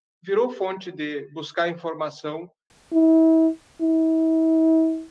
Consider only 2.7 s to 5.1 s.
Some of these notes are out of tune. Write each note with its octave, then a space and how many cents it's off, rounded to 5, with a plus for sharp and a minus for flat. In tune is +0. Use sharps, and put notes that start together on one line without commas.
E4 -35
E4 -40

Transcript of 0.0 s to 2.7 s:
virou fonte de buscar informação